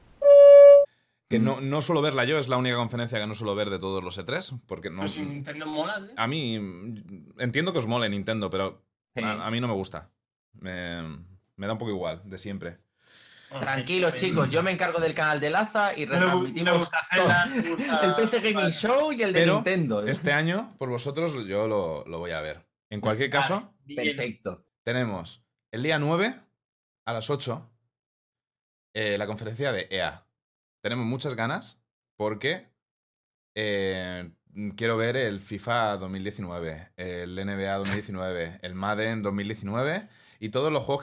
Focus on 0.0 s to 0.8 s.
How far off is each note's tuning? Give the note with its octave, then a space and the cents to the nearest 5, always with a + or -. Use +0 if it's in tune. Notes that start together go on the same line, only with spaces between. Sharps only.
C#5 +45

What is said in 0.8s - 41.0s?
Que Mm. no, no suelo verla yo, es la única conferencia que no suelo ver de todos los E3, porque no... Pero si Nintendo mola, ¿eh? A mí, entiendo que os mole Nintendo, pero Sí. a, a mí no me gusta. Me, me da un poco igual, de siempre. Tranquilos, chicos, yo me encargo del canal de Laza y retransmitimos el PC Gaming Vale. Show y el de Pero Nintendo. Este año, por vosotros, yo lo, lo voy a ver. En cualquier caso. Perfecto. tenemos el día 9 a las 8 eh, la conferencia de EA. Tenemos muchas ganas porque eh, quiero ver el FIFA 2019, el NBA 2019, el Madden 2019 y todos los juegos